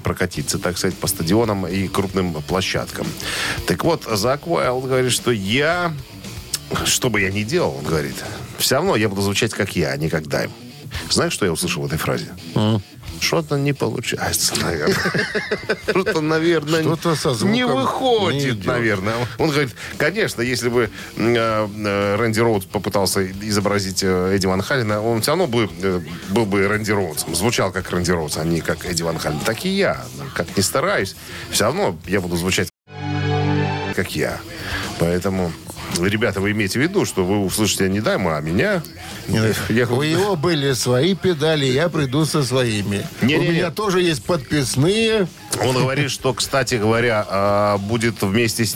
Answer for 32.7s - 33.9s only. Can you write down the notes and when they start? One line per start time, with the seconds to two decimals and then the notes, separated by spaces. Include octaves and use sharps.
32.86 G2 D3 F#5 G#5
33.31 G5 A5